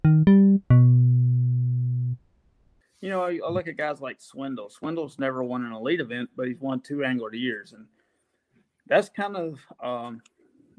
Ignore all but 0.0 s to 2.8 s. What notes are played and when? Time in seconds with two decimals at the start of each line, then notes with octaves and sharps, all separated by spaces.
0.05 D#3
0.27 G3
0.70 B2